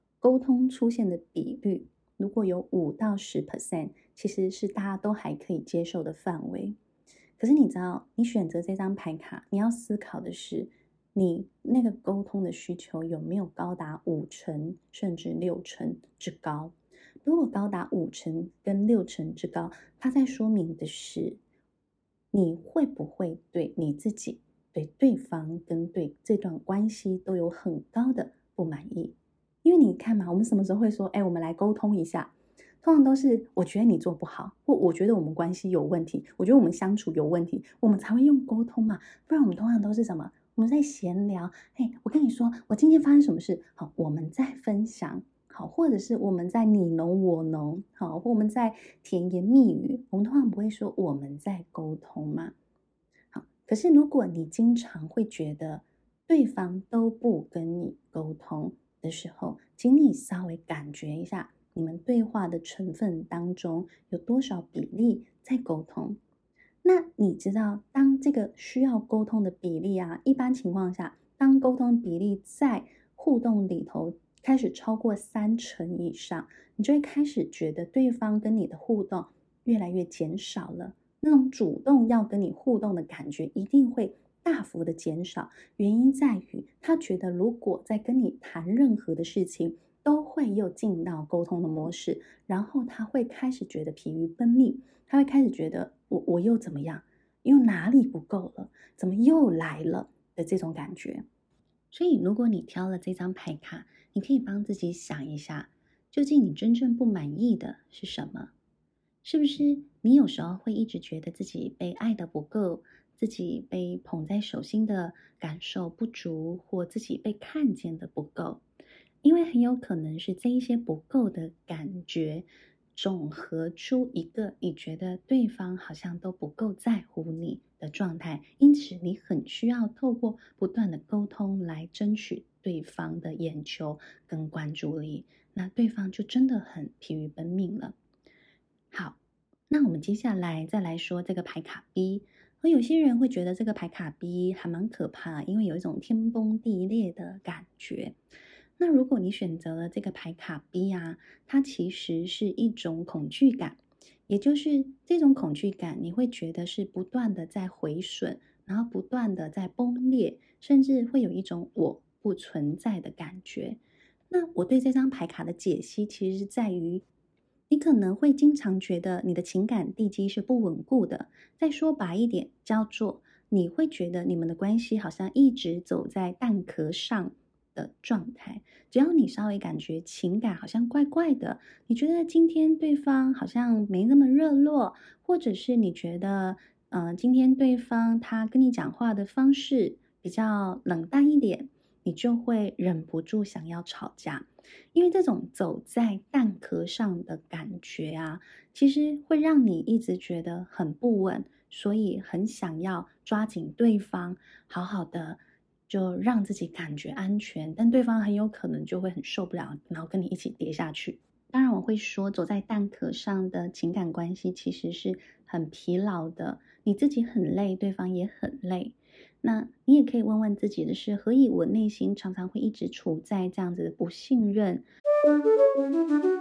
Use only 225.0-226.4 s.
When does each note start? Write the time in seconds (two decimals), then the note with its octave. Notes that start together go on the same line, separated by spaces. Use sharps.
225.05 D5
225.25 D4
225.44 A4
225.58 C#5
225.76 C#4
225.92 E4
226.08 D4
226.23 F#4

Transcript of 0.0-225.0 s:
沟通出现的比率。如果有五到十 percent，其实是大家都还可以接受的范围。可是你知道，你选择这张牌卡，你要思考的是，你那个沟通的需求有没有高达五成甚至六成之高？如果高达五成跟六成之高，它在说明的是，你会不会对你自己、对对方跟对这段关系都有很高的不满意。因为你看嘛，我们什么时候会说，哎，我们来沟通一下？通常都是我觉得你做不好，或我觉得我们关系有问题，我觉得我们相处有问题，我们才会用沟通嘛。不然我们通常都是什么？我们在闲聊，哎，我跟你说，我今天发生什么事？好，我们在分享，好，或者是我们在你侬我侬，好，或我们在甜言蜜语。我们通常不会说我们在沟通嘛。好，可是如果你经常会觉得对方都不跟你沟通的时候，请你稍微感觉一下，你们对话的成分当中有多少比例在沟通。那你知道，当这个需要沟通的比例啊，一般情况下，当沟通比例在互动里头开始超过三成以上，你就会开始觉得对方跟你的互动越来越减少了。那种主动要跟你互动的感觉一定会大幅的减少。原因在于，他觉得如果在跟你谈任何的事情，都会又进到沟通的模式，然后他会开始觉得疲于奔命，他会开始觉得我我又怎么样，又哪里不够了，怎么又来了的这种感觉。所以，如果你挑了这张牌卡，你可以帮自己想一下，究竟你真正不满意的是什么？是不是你有时候会一直觉得自己被爱的不够，自己被捧在手心的感受不足，或自己被看见的不够？因为很有可能是这一些不够的感觉，总和出一个你觉得对方好像都不够在乎你的状态，因此你很需要透过不断的沟通来争取对方的眼球跟关注力，那对方就真的很疲于奔命了。好，那我们接下来再来说这个牌卡 B，而有些人会觉得这个牌卡 B 还蛮可怕，因为有一种天崩地裂的感觉。那如果你选择了这个牌卡 B 啊，它其实是一种恐惧感，也就是这种恐惧感，你会觉得是不断的在毁损，然后不断的在崩裂，甚至会有一种我不存在的感觉。那我对这张牌卡的解析，其实是在于，你可能会经常觉得你的情感地基是不稳固的。再说白一点，叫做你会觉得你们的关系好像一直走在蛋壳上。的状态，只要你稍微感觉情感好像怪怪的，你觉得今天对方好像没那么热络，或者是你觉得，呃，今天对方他跟你讲话的方式比较冷淡一点，你就会忍不住想要吵架，因为这种走在蛋壳上的感觉啊，其实会让你一直觉得很不稳，所以很想要抓紧对方，好好的。就让自己感觉安全，但对方很有可能就会很受不了，然后跟你一起跌下去。当然，我会说，走在蛋壳上的情感关系其实是很疲劳的，你自己很累，对方也很累。那你也可以问问自己的是，何以我内心常常会一直处在这样子的不信任